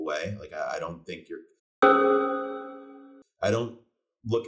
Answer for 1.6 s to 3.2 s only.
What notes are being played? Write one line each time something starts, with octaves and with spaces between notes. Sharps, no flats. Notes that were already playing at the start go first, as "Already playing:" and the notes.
C#4 G#4 C5 G5 D#6 E6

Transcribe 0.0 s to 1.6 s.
way. Like, I, I don't think you're,